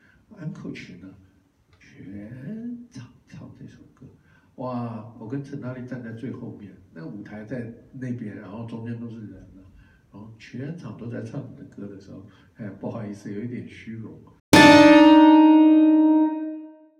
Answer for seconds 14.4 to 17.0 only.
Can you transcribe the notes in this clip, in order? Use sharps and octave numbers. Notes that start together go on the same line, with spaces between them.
D4 D#4 A5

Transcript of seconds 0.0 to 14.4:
安可曲呢，全场唱这首歌。哇！我跟陈大力站在最后面，那舞台在那边，然后中间都是人。然后全场都在唱你的歌的时候，哎，不好意思，有一点虚荣，